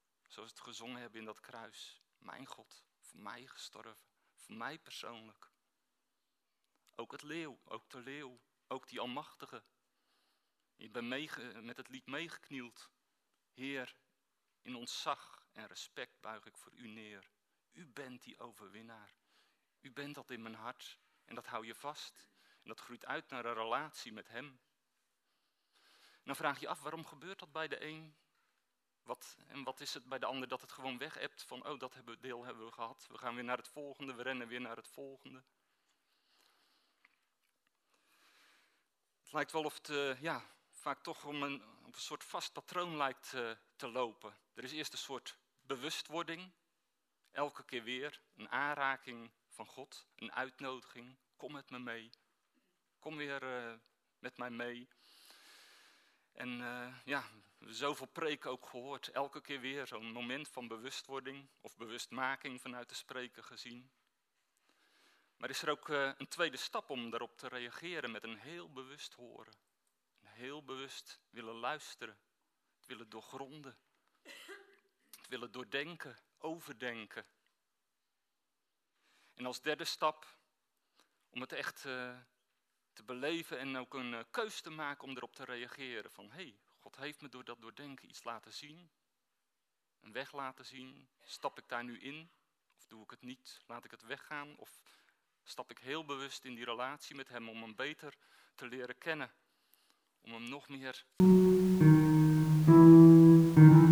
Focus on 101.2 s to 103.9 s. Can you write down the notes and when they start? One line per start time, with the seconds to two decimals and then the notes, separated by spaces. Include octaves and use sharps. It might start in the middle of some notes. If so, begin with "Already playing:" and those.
Already playing: F#3
101.81 D#3
102.68 E3
103.57 D#3
103.71 E3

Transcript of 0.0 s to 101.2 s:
zoals het gezongen hebben in dat kruis. Mijn God, voor mij gestorven, voor mij persoonlijk. Ook het leeuw, ook de leeuw, ook die almachtige. Je bent met het lied meegeknield. Heer, in ontzag en respect buig ik voor u neer. U bent die overwinnaar. U bent dat in mijn hart en dat hou je vast. En dat groeit uit naar een relatie met hem. Dan vraag je af, waarom gebeurt dat bij de een? Wat, en wat is het bij de ander dat het gewoon weg hebt van, oh dat hebben, deel hebben we gehad. We gaan weer naar het volgende, we rennen weer naar het volgende. Het lijkt wel of het uh, ja, vaak toch om een, op een soort vast patroon lijkt uh, te lopen. Er is eerst een soort bewustwording, elke keer weer een aanraking van God, een uitnodiging. Kom met me mee, kom weer uh, met mij mee. En ja, zoveel preken ook gehoord, elke keer weer zo'n moment van bewustwording of bewustmaking vanuit de spreker gezien. Maar is er ook uh, een tweede stap om daarop te reageren met een heel bewust horen. Een heel bewust willen luisteren, het willen doorgronden, het willen doordenken, overdenken. En als derde stap om het echt uh, te beleven en ook een uh, keus te maken om erop te reageren. Van hé, hey, God heeft me door dat doordenken iets laten zien, een weg laten zien. Stap ik daar nu in of doe ik het niet? Laat ik het weggaan of stap ik heel bewust in die relatie met Hem om Hem beter te leren kennen. Om Hem nog meer